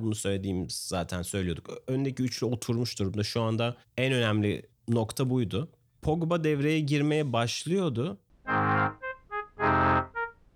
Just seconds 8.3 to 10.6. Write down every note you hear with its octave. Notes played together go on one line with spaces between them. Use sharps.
G#2 D#3 G#3 C4 C5
F5
C5
G#4
F2 C3 G#3 C4 D#4 G#4
A#4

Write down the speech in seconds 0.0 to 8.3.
Bunu söylediğimiz zaten söylüyorduk. Öndeki üçlü oturmuş durumda. Şu anda en önemli nokta buydu. Pogba devreye girmeye başlıyordu.